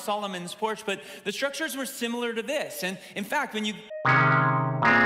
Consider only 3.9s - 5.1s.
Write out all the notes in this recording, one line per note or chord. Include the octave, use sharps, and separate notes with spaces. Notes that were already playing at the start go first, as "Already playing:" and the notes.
Already playing: D#5
C3 D#3 G#3 C#4
A#2 G#3 C4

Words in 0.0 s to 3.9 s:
Solomon's porch. But the structures were similar to this. And in fact, when you